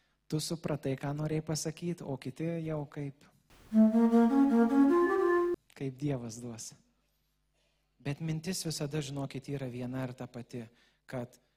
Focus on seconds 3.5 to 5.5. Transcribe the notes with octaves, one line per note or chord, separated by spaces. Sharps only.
A3
A#3
A#3
C#4
A#3
C#4
F4
G4
F4